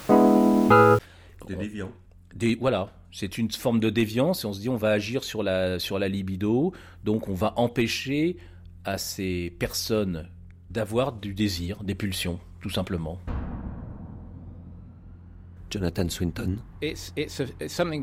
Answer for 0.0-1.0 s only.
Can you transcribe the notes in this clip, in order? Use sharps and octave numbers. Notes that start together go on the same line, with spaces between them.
G#3 B3 D4 E4
A2 G#4 B4 E6 F6